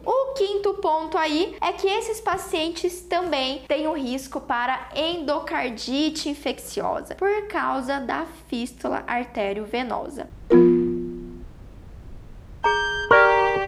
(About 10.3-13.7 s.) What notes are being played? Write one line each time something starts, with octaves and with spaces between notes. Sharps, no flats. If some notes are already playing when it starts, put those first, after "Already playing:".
F3 B3 F4 A#4
G#4 A#5 G6
G4 A#4 D5 C#6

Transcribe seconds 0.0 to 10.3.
O quinto ponto aí é que esses pacientes também têm o risco para endocardite infecciosa por causa da fístula artério-venosa.